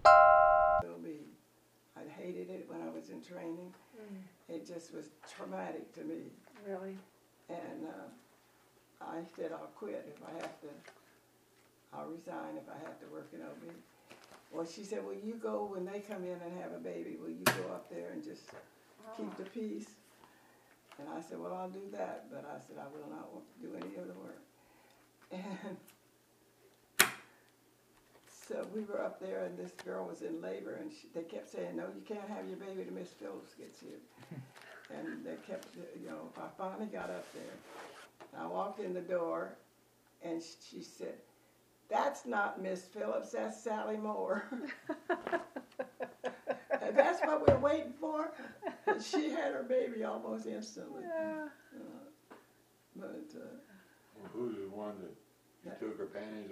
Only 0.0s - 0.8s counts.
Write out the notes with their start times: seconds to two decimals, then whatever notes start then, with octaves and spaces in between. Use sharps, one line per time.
0.05 D#5 F5 G5 C6 E6 F6